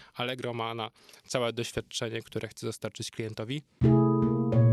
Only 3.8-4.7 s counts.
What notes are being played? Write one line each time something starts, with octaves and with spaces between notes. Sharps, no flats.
C3 A3 E4 G#4
A#3
A#2 C#5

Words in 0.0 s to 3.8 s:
Allegro ma na całe doświadczenie, które chce dostarczyć klientowi.